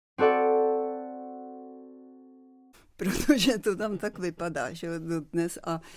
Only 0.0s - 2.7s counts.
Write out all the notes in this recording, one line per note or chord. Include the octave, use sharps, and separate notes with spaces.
C4 F#4 A4 D5 F#5